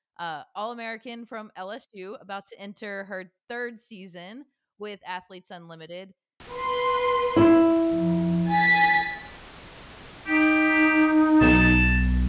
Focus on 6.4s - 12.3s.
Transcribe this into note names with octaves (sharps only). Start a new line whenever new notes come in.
B4 C6
E4
F2
G#5 A6 B6
D#4 G4
B1 A5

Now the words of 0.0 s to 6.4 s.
Uh, All American from LSU, about to enter her third season with Athletes Unlimited.